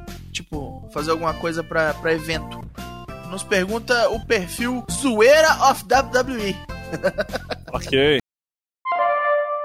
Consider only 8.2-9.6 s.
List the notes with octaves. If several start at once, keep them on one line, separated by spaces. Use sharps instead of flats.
C6
F5
D5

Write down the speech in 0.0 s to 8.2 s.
Tipo, fazer alguma coisa pra, pra evento. Nos pergunta o perfil Zoeira of WWE. Ok.